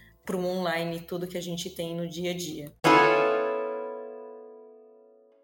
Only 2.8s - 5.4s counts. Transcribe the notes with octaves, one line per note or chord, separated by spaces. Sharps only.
B3 C#4 E4 F4 A4